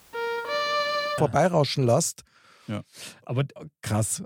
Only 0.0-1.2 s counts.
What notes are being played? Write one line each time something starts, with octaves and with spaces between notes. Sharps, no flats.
A#4
D5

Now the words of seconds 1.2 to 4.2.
vorbeirauschen lässt. Aber Krass.